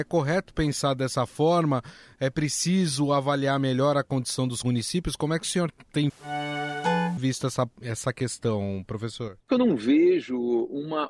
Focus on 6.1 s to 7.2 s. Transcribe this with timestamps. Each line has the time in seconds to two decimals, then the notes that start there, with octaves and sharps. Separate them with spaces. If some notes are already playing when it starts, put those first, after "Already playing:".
6.22 D3 F#5
6.84 F3 G#4 B4 A5